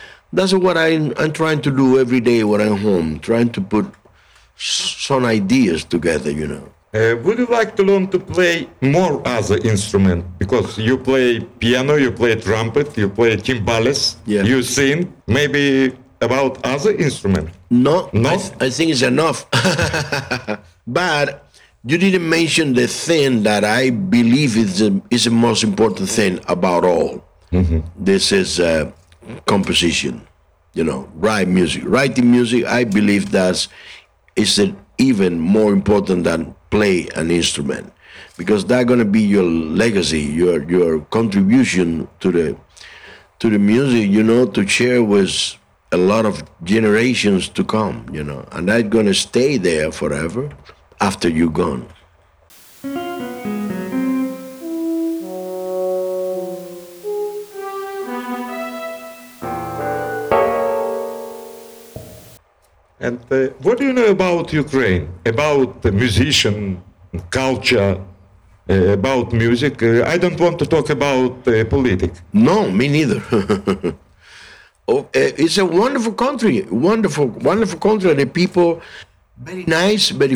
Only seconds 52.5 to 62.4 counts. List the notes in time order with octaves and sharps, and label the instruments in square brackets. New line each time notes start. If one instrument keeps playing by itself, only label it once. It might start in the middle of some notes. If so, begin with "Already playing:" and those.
[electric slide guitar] C#4
F4
B3
G#3
F#3
C4
[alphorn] E4
F#3
F3
G#4
[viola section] G4
B3
E5
[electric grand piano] E2 A#2 C5 [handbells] G5 E6
[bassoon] D3 [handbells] G#4 B4 G5
[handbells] F#6
[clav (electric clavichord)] A#3 G4 A4 C#5 D#5